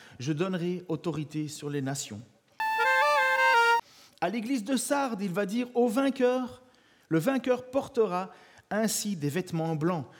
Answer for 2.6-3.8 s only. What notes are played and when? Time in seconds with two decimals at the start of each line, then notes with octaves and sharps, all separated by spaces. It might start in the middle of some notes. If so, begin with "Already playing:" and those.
Already playing: A5
2.79 A#4
2.84 C5
3.02 D5
3.19 C5
3.37 C5 A#5
3.54 A#4